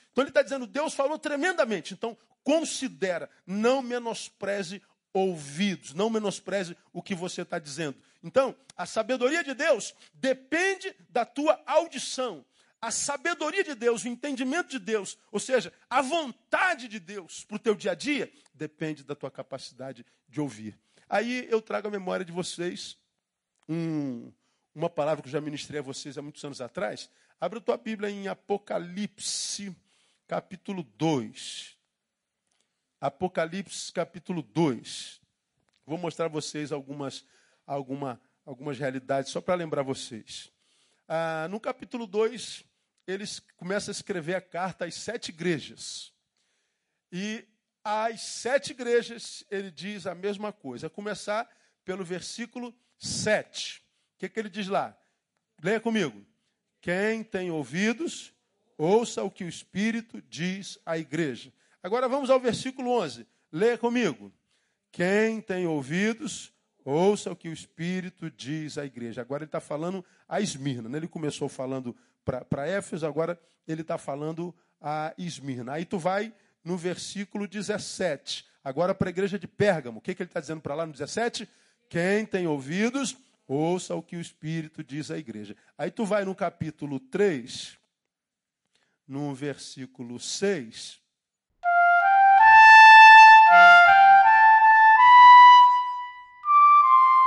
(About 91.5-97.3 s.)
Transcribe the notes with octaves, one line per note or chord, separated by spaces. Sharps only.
F5
G5
A5
F5
G5
A5
A5
B5
D6
C6